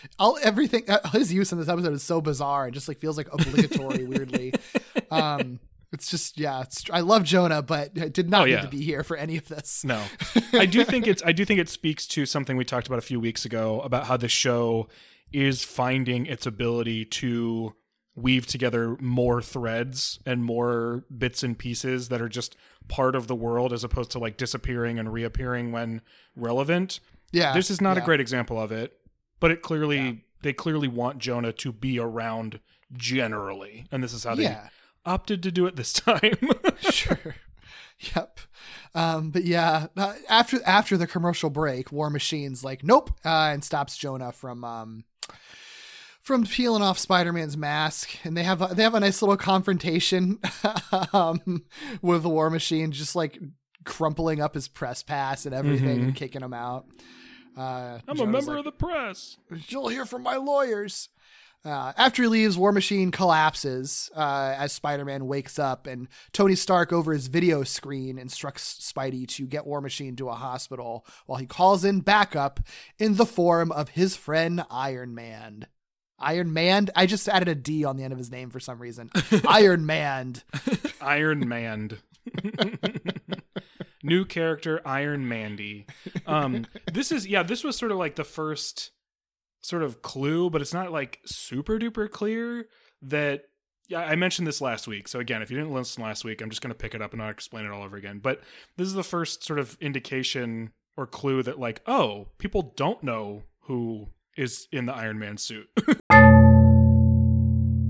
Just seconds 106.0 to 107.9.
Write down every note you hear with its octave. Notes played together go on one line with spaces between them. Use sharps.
F2 B2 A3 C#5 A6